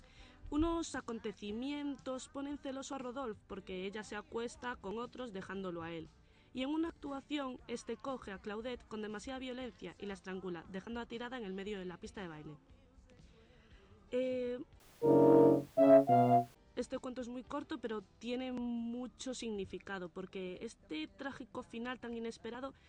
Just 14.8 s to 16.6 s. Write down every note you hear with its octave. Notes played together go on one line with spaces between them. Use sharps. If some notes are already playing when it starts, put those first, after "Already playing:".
F#1 C#3 D4 E4 A#4
C#3 E5
B2 F5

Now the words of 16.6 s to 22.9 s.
este cuento es muy corto, pero tiene mucho significado, porque este trágico final tan inesperado